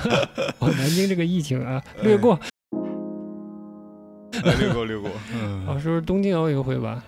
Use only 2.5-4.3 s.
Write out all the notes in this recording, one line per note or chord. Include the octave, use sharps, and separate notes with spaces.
F3 G#3 C4 D#4